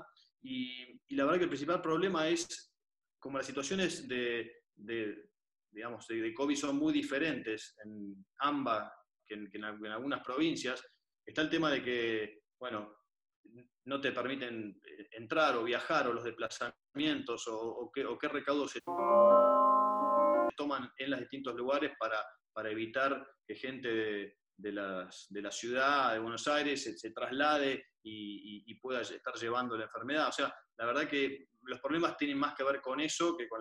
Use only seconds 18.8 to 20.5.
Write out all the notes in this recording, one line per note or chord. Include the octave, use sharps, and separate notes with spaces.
F3
G3
G#3
B3
C4
D4
D#4
F4